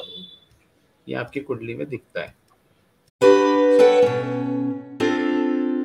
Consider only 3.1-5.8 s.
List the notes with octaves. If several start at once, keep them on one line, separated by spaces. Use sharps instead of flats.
D4 F#4 G4 B4 F#5
A4 B4 C#5 F#5 G5
B2 C#4
C4 D4 F4 A4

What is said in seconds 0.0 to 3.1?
होगी। ये आपकी कुंडली में दिखता है।